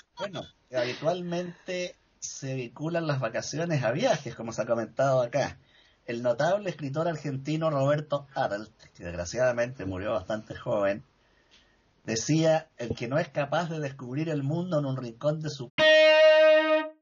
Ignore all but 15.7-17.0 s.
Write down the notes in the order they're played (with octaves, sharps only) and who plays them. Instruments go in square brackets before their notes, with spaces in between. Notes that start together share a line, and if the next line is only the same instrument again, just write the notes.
[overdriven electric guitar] D#4